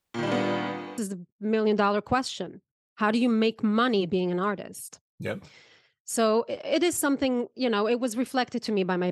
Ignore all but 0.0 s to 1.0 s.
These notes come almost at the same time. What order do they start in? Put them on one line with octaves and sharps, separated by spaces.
A#2 D#3 G3 D4 B3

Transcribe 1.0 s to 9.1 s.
is the million dollar question. How do you make money being an artist? Yep. So it is something you know it was reflected to me by my